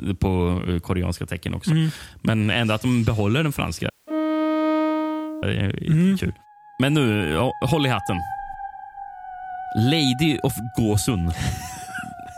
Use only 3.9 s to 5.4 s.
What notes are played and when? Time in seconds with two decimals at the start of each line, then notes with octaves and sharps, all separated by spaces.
4.10 D#4